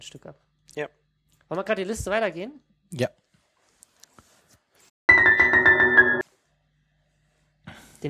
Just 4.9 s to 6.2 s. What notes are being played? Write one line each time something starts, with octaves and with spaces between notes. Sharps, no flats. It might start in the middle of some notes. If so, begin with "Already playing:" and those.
B6
A#6
A6
B6
A#6
A6
A6
G#6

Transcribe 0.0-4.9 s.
Stück ab. Ja. Wollen wir gerade die Liste weitergehen? Ja.